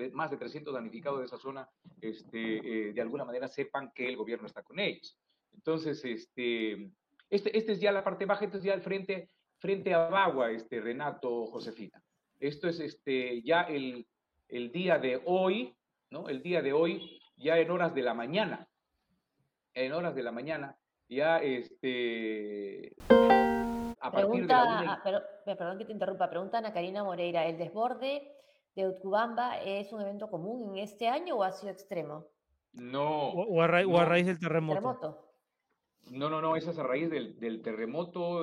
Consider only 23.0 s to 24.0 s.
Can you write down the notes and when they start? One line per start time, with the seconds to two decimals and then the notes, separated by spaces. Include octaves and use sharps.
23.10 A#3 C5
23.30 G4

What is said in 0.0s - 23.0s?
más de 300 damnificados de esa zona, este, eh, de alguna manera sepan que el gobierno está con ellos. Entonces, este, este, este es ya la parte baja, esto es ya el frente, frente a Bagua, este, Renato, Josefina. Esto es este, ya el, el día de hoy, ¿no? El día de hoy, ya en horas de la mañana, en horas de la mañana, ya este,